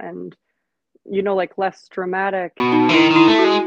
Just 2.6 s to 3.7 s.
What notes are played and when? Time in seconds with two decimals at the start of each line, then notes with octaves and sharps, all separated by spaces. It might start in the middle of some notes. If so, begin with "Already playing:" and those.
Already playing: B2
2.72 D#4
2.89 E3
2.94 D#3 E4
3.10 D#3
3.16 E4
3.28 A3
3.39 F#4
3.44 G#3